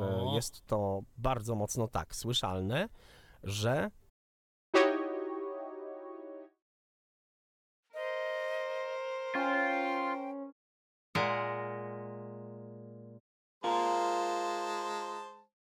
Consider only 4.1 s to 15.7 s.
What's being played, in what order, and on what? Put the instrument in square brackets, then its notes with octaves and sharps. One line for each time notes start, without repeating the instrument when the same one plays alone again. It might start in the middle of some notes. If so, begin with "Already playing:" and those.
[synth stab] D#4 E4 F#4 G4 C#5 D#5
[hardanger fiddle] A#4 C5 [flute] D#5
[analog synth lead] C#4 [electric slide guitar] F4 [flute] G5
[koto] A#2 G#3 A#4 F#5
[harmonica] G#3 C5 A5 [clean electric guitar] F4 A#4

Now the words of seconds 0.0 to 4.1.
o. jest to bardzo mocno tak słyszalne, że